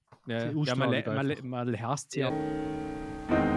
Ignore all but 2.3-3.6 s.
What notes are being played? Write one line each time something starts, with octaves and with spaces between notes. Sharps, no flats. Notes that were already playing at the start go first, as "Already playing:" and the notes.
Already playing: D#3 A3 C#4
E2 D#3 G#3 C4 D#4